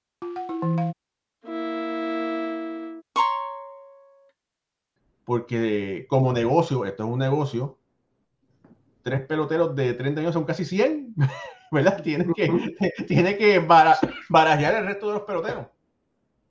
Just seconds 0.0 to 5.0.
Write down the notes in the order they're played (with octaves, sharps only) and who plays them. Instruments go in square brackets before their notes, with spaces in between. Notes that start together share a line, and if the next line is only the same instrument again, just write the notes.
[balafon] F4
F#5
E4
E3
F5
[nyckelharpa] A#3 E4
[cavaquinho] C#5 A#5 C6 C#6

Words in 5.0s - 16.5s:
porque como negocio, esto es un negocio, tres peloteros de 30 millones son casi 100, ¿verdad? Tiene que, tiene que bara- barajear el resto de los peloteros.